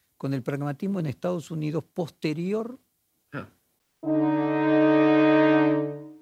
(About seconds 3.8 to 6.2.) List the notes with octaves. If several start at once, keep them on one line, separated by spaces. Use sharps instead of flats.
D3 D#4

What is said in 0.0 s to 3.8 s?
con el pragmatismo en Estados Unidos posterior Ah,